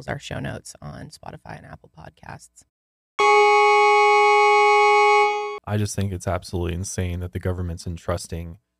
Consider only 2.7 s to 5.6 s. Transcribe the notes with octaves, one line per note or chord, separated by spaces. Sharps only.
G#4 C#6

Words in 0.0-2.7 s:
as our show notes on Spotify and Apple Podcasts.